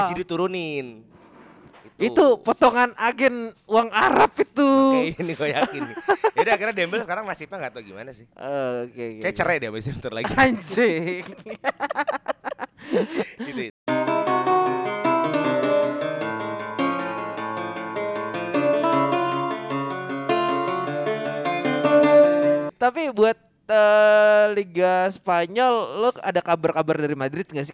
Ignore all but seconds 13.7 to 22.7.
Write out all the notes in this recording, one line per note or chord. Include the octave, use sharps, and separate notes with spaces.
C3 D#4
G#3 E4
C3 F#4
D#3 F#4
C3
G#3
C3 E4
D#3
D4
C3
G#3 D4
C3
D#3
A2
G#3
A2
F3 C#4
A2
G#3
A2
F3
A2
G#3
A2
F3
C#3 D4
A3
E4
C#3
F#3 F4
C#3
A3
C#3
F#3
C#3
A3 F4
C#3
F#3
D3
A3
D3
F3 F4
D3 C4
A3 D4
D3 D4
F3
D3